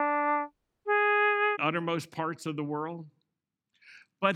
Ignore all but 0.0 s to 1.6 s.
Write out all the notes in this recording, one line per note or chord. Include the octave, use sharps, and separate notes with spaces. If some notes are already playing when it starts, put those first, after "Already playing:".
Already playing: D4
G#4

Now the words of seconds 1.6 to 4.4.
uttermost parts of the world? But